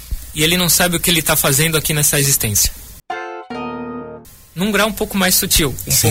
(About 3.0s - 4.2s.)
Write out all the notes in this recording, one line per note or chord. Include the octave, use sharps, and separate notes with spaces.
F4 A4 C5 F#5
D#1 B3 A#4 D#5 A5